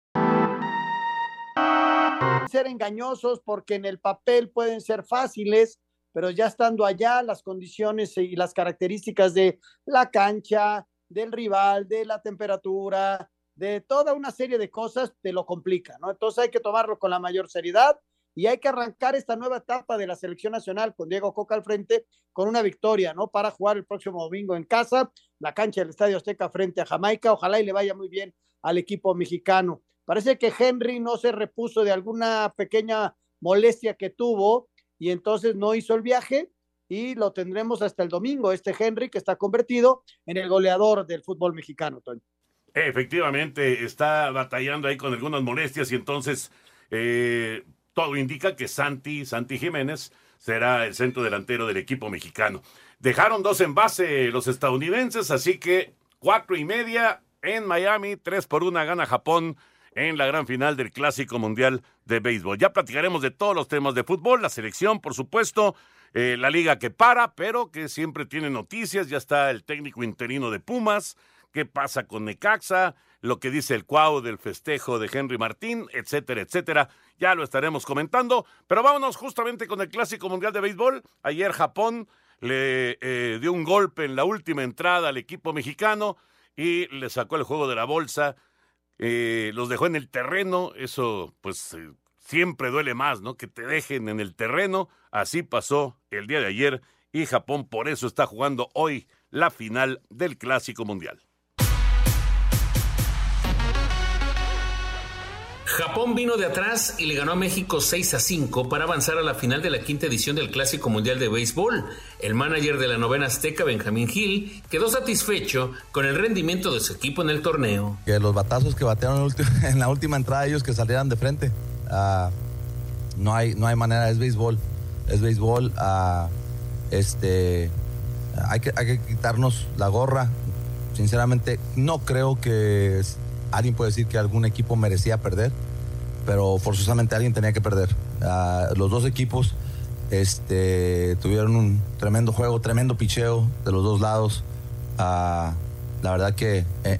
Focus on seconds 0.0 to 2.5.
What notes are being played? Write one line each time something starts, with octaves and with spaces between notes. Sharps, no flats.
E3 G3 A3 B3
A#5
C#4 D#4 E5 F#5 G5
C3 F#4 A#4 C5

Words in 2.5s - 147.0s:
ser engañosos porque en el papel pueden ser fáciles, pero ya estando allá, las condiciones y las características de la cancha, del rival, de la temperatura, de toda una serie de cosas, te lo complica, ¿no? Entonces hay que tomarlo con la mayor seriedad y hay que arrancar esta nueva etapa de la selección nacional con Diego Coca al frente con una victoria, ¿no? Para jugar el próximo domingo en casa, la cancha del Estadio Azteca frente a Jamaica. Ojalá y le vaya muy bien al equipo mexicano. Parece que Henry no se repuso de alguna pequeña molestia que tuvo y entonces no hizo el viaje y lo tendremos hasta el domingo, este Henry que está convertido en el goleador del fútbol mexicano, Toño. Efectivamente, está batallando ahí con algunas molestias y entonces eh, todo indica que Santi, Santi Jiménez, será el centro delantero del equipo mexicano. Dejaron dos en base los estadounidenses, así que cuatro y media en Miami, tres por una gana Japón en la gran final del Clásico Mundial de Béisbol. Ya platicaremos de todos los temas de fútbol, la selección, por supuesto, eh, la liga que para, pero que siempre tiene noticias. Ya está el técnico interino de Pumas, qué pasa con Necaxa, lo que dice el Cuau del festejo de Henry Martín, etcétera, etcétera. Ya lo estaremos comentando, pero vámonos justamente con el Clásico Mundial de Béisbol. Ayer Japón le eh, dio un golpe en la última entrada al equipo mexicano y le sacó el juego de la bolsa, eh, los dejó en el terreno, eso pues eh, siempre duele más, ¿no? Que te dejen en el terreno, así pasó el día de ayer y Japón por eso está jugando hoy la final del Clásico Mundial. Japón vino de atrás y le ganó a México 6 a 5 para avanzar a la final de la quinta edición del Clásico Mundial de Béisbol. El manager de la novena azteca, Benjamín Gil, quedó satisfecho con el rendimiento de su equipo en el torneo. Que los batazos que batearon en la última entrada ellos que salieran de frente. Uh, no, hay, no hay manera, es béisbol. Es béisbol. Uh, este, hay, que, hay que quitarnos la gorra. Sinceramente, no creo que alguien puede decir que algún equipo merecía perder, pero forzosamente alguien tenía que perder. Uh, los dos equipos este, tuvieron un tremendo juego, tremendo picheo de los dos lados. Uh, la verdad que en,